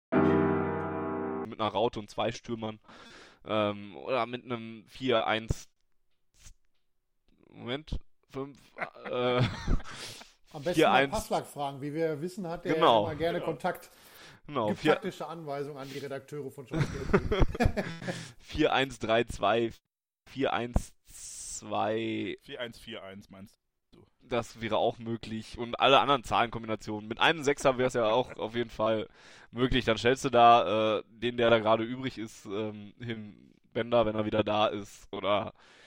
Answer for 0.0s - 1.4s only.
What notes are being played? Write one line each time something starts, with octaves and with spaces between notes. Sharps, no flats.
F#2 D#3 G3 B3 E4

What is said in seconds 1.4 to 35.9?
mit einer Raute und zwei Stürmern ähm, oder mit einem 4-1 Moment, 5 äh, Am besten mal Passlack fragen. Wie wir wissen, hat er Genau. immer gerne Kontakt. Genau, Gibt vier- Anweisungen an die Redakteure von Schalke. 4-1-3-2, 4-1-2, 4141 meinst das wäre auch möglich. Und alle anderen Zahlenkombinationen. Mit einem Sechser wäre es ja auch auf jeden Fall möglich. Dann stellst du da äh, den, der da gerade übrig ist, ähm, hin, Bender, wenn er wieder da ist. Oder